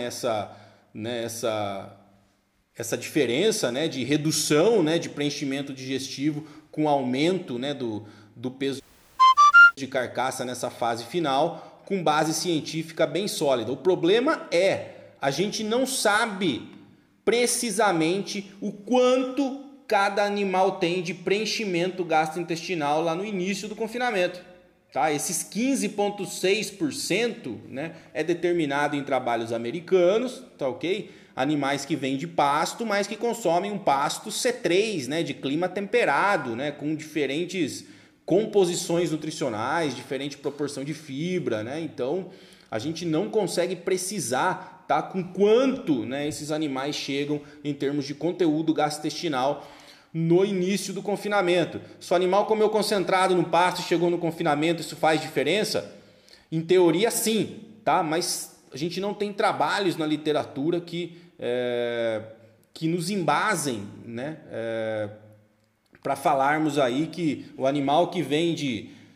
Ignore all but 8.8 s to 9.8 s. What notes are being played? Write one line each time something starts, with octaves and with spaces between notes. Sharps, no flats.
C6
D6
F6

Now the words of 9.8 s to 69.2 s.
de carcaça nessa fase final, com base científica bem sólida. O problema é a gente não sabe precisamente o quanto cada animal tem de preenchimento gastrointestinal lá no início do confinamento. Tá? Esses 15,6% né, é determinado em trabalhos americanos, tá ok? Animais que vêm de pasto, mas que consomem um pasto C3, né, de clima temperado, né, com diferentes composições nutricionais, diferente proporção de fibra, né? Então, a gente não consegue precisar tá, com quanto né, esses animais chegam em termos de conteúdo gastrointestinal no início do confinamento. Se o animal comeu concentrado no pasto e chegou no confinamento, isso faz diferença? Em teoria, sim, tá? Mas a gente não tem trabalhos na literatura que é, que nos embasem né, é, para falarmos aí que o animal que vem de,